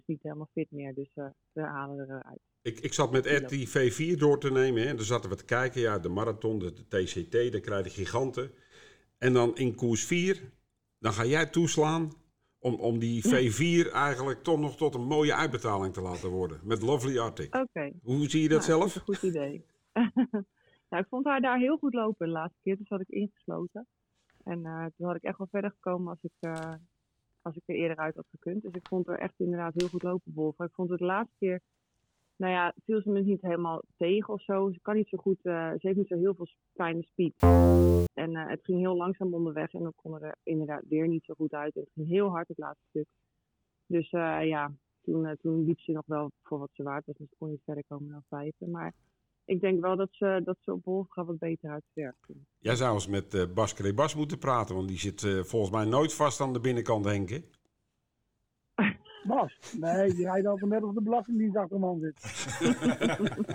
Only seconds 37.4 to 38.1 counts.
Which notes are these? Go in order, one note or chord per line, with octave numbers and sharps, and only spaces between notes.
F2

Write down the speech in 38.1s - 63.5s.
En eh, het ging heel langzaam onderweg en dan kon er inderdaad weer niet zo goed uit. En het ging heel hard het laatste stuk. Dus eh, ja, toen, eh, toen liep ze nog wel voor wat ze waard was. Dus kon niet verder komen dan vijfde. Maar ik denk wel dat ze, dat ze op Wolfga wat beter uit het werk doen. Jij zou eens met eh Bas Krebas moeten praten. Want die zit eh, volgens mij nooit vast aan de binnenkant, Henk. Bas, nee, die rijdt altijd net als de Belastingdienst achter hem aan zit.